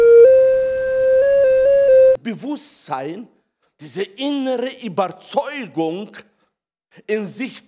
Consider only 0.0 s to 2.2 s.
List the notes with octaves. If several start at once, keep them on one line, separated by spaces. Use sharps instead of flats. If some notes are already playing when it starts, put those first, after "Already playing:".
Already playing: A#4
C5
C#5
C5
C#5
C5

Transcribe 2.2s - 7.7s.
Bewusstsein, diese innere Überzeugung in sich